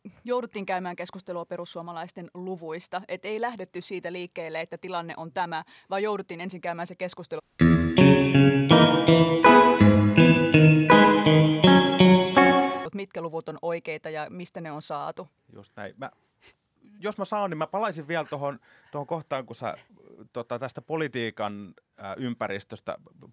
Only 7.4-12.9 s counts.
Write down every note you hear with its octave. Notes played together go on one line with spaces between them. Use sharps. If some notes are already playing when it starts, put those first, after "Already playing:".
E2
C#3 F#3
C#3
E3 A#3 D#4
E3
B3 E4 G#4 B4
G#2
E3 B3
D#3
G#3 D#4 G#4 B4
D#3
F#3 C#4
F#3
C#4 F#4